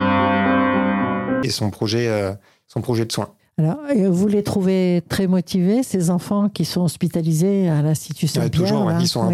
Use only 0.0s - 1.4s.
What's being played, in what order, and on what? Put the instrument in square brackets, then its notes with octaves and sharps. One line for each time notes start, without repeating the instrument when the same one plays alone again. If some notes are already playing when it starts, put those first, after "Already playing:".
Already playing: [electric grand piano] G2 [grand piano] C4
[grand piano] G3
C4
G3
B2
C4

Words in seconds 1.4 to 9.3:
et son projet, euh, son projet de soins. Alors, euh, vous les trouvez très motivés, ces enfants qui sont hospitalisés à l'Institut Ouais, Saint-Pierre toujours, ouais. là ils sont Oui.